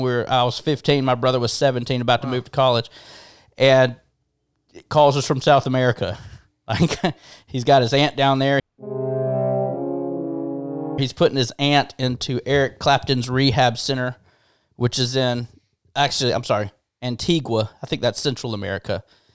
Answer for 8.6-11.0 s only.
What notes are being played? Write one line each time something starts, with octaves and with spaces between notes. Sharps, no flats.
C3 G#3
G3
C#3 F3
E3
D#3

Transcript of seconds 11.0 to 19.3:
He's putting his aunt into Eric Clapton's rehab center, which is in actually I'm sorry, Antigua. I think that's Central America.